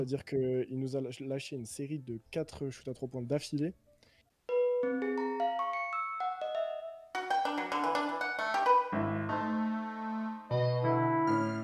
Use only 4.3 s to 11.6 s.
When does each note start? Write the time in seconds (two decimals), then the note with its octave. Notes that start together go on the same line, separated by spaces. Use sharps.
4.49 B4
4.83 C4
5.02 G#4
5.18 A#5
5.40 F5
5.59 C#6
5.73 C#7
5.93 E6
6.20 F#5
6.42 D#5
6.55 E5
7.15 F#4
7.30 G5
7.45 D4
7.58 F#3
7.72 D3
7.84 E3
7.95 D4
8.09 E3
8.21 F#5
8.39 A3
8.54 G4
8.66 B4
8.92 G#1 E4 E5
9.29 A3 D#4 C5
10.50 B2 D#5
10.84 D3 E4
11.27 A2 C#4 F6